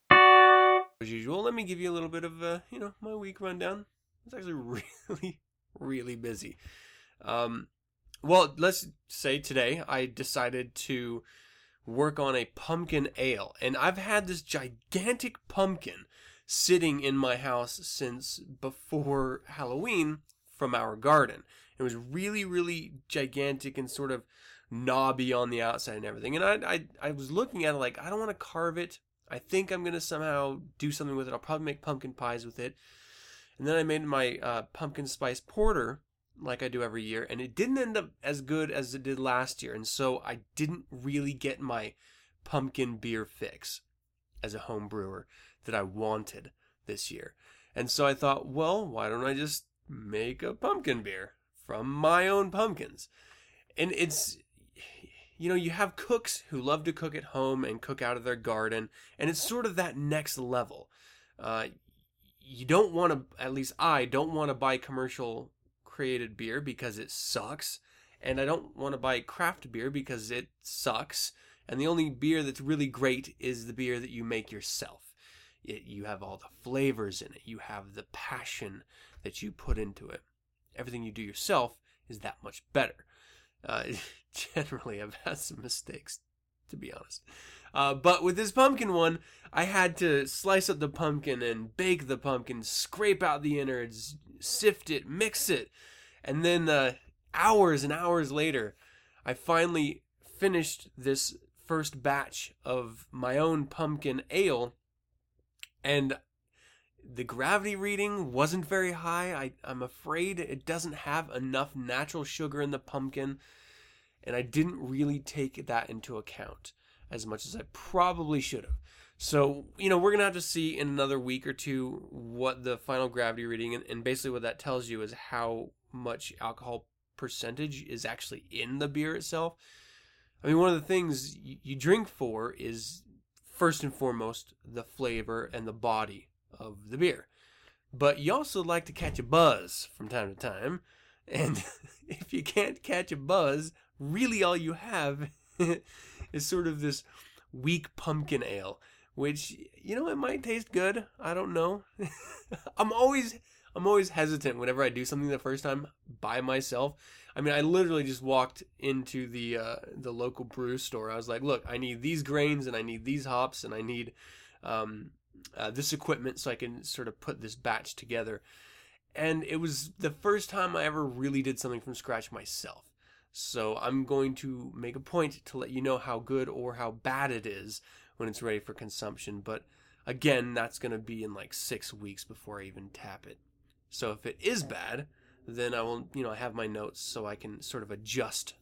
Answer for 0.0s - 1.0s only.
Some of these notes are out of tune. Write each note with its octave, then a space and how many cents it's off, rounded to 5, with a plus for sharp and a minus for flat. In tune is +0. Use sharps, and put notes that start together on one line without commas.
F#4 +10 D5 +0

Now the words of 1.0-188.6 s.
as usual, let me give you a little bit of, uh, you know, my week rundown. It's actually really, really busy. Um, well, let's say today I decided to work on a pumpkin ale, and I've had this gigantic pumpkin sitting in my house since before Halloween from our garden. It was really, really gigantic and sort of knobby on the outside and everything. And I, I, I was looking at it like, I don't want to carve it. I think I'm going to somehow do something with it. I'll probably make pumpkin pies with it. And then I made my uh, pumpkin spice porter like I do every year, and it didn't end up as good as it did last year. And so I didn't really get my pumpkin beer fix as a home brewer that I wanted this year. And so I thought, well, why don't I just make a pumpkin beer from my own pumpkins? And it's, you know, you have cooks who love to cook at home and cook out of their garden, and it's sort of that next level. Uh, you don't want to, at least I don't want to buy commercial created beer because it sucks. And I don't want to buy craft beer because it sucks. And the only beer that's really great is the beer that you make yourself. It, you have all the flavors in it. You have the passion that you put into it. Everything you do yourself is that much better. Uh, generally, I've had some mistakes, to be honest. Uh, but with this pumpkin one, I had to slice up the pumpkin and bake the pumpkin, scrape out the innards, sift it, mix it, and then uh, hours and hours later, I finally finished this first batch of my own pumpkin ale, and the gravity reading wasn't very high. I, I'm afraid it doesn't have enough natural sugar in the pumpkin, and I didn't really take that into account as much as I probably should have. So, you know, we're going to have to see in another week or two what the final gravity reading, and, and basically what that tells you is how much alcohol percentage is actually in the beer itself. I mean, one of the things you drink for is first and foremost the flavor and the body of the beer. But you also like to catch a buzz from time to time. And if you can't catch a buzz, really all you have is sort of this weak pumpkin ale, which, you know, it might taste good. I don't know. I'm always I'm always hesitant whenever I do something the first time by myself. I mean, I literally just walked into the uh, the local brew store. I was like, "Look, I need these grains and I need these hops and I need um, uh, this equipment so I can sort of put this batch together." And it was the first time I ever really did something from scratch myself. So I'm going to make a point to let you know how good or how bad it is when it's ready for consumption. But again, that's going to be in like six weeks before I even tap it. So if it is bad, then I will, you know, I have my notes so I can sort of adjust